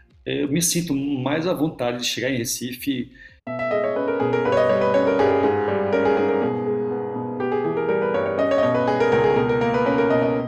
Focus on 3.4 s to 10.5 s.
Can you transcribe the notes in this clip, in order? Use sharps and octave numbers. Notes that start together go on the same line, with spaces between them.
B2 E5
E5
G#3 D#5
C#5
C#4 B4
A#4
B2 G#4
A#4
G2 B4
C#5
D#5
G3 C#5
B4
C#4 C#5
A#4
G2 G#4
G#4
G#2 G#4
G3
C#4 A#4
G#4
G#2 G#4
A#4
B2 G#4
G#3
B3
B2
B3 G4
G#4
E3 G#4
A#4
G3 A#4
B4
G2 C#5
C#5
C#4 D#5
C#5
D#5
B2 C#5
B4
G#3 G#4
A#4
C#2 A#4
G#4
B2 A#4
A#4
A#3 A#4
B4
C#4 B4
A#4
B2 D#5
D#5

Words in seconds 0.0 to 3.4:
Eu me sinto mais à vontade de chegar em Recife